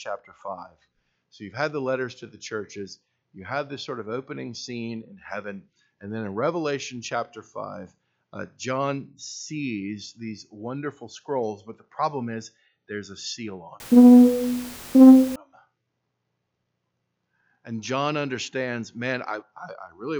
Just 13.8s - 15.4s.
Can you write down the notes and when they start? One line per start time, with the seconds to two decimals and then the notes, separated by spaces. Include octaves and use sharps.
13.92 B3
14.95 C4